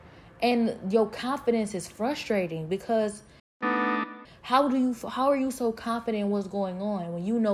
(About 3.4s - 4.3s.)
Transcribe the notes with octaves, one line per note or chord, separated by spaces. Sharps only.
A3 B3 D4 D#4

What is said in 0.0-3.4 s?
And your confidence is frustrating because